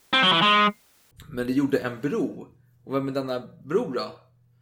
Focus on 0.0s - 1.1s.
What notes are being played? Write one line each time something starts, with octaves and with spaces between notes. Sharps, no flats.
C4
F#3
E3
G#3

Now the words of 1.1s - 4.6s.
Men det gjorde en bro. Och vem är denna bro då?